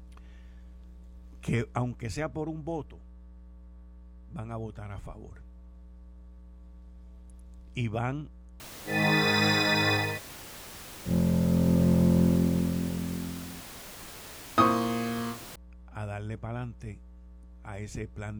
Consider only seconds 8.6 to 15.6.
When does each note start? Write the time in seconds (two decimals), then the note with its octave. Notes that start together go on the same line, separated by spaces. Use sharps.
8.85 G#2 D#3 A6 B6 D#7
11.07 F1 C3
14.58 A#2 E4 C5 C#6 D#6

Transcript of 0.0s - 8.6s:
que aunque sea por un voto, van a votar a favor y van